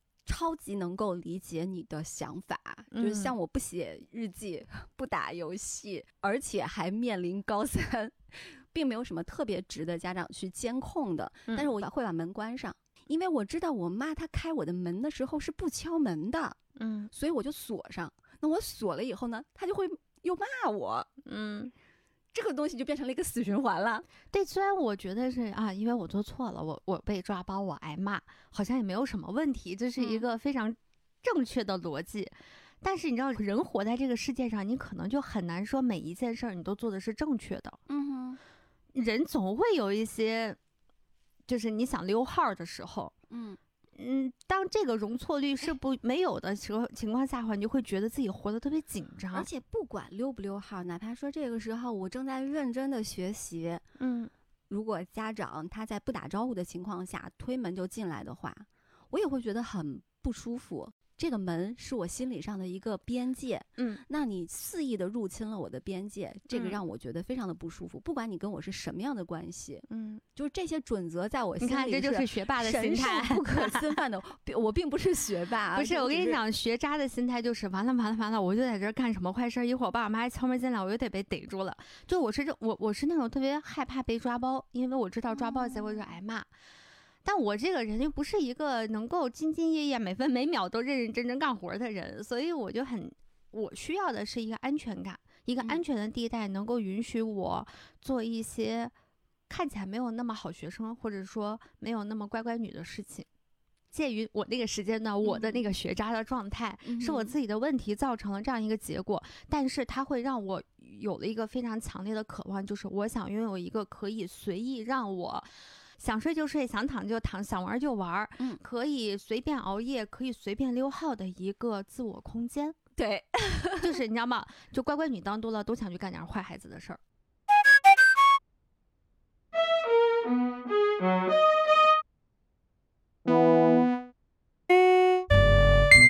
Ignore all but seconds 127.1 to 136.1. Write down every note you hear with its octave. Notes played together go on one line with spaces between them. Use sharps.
G#5
G#6
G5
G6
C#6
E5
A#4
B3
G#4
F#3
D#5
D#5
E3 B3
F#4
F#1 G2 D5
G2 B2 C7